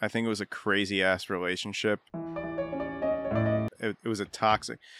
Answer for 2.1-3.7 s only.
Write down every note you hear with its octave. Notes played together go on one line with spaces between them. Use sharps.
E3
D5
E3
C#5
C#4
D5
C#4 D#5
C#5
A2 D5
D#5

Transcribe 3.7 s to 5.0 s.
It, it was a toxic.